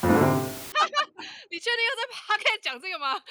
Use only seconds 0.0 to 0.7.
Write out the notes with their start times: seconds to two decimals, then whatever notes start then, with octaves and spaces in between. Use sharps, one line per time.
0.03 F2
0.09 G#2
0.15 D3
0.21 C3